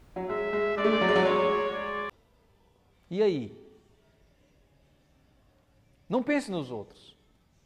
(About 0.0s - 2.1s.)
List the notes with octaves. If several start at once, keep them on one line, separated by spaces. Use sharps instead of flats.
F#3
G#3 E5
G#3
G#3 D5
A3
G#3
F#3
G#3
F#3
G#3 C#5
D5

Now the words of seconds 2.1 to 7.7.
E aí? Não pense nos outros.